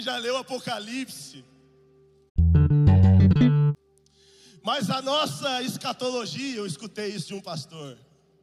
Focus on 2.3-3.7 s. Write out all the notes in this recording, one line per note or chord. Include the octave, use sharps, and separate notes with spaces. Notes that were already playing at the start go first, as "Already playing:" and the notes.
E2
D3
D3
F#2
F#2
D3 G3
E3
D3
B3